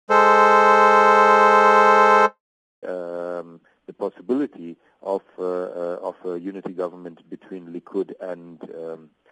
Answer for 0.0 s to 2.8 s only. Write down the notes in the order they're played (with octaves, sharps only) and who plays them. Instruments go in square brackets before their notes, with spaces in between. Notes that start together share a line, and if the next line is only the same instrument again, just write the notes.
[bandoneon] G#3 A4 C5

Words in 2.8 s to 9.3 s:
um, the possibility of uh, uh, of a unity government between Likud and um,